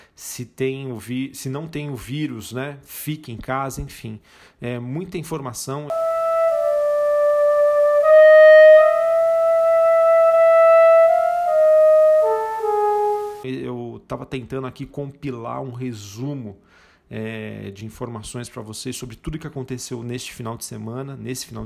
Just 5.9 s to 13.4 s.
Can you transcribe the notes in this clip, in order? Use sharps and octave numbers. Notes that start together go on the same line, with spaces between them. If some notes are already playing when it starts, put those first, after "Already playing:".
Already playing: E5
D5
D#5
E5
E5
F5
D#5
A4
G#4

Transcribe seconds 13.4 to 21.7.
Eu estava tentando aqui compilar um resumo é, de informações para vocês sobre tudo que aconteceu neste final de semana, nesse final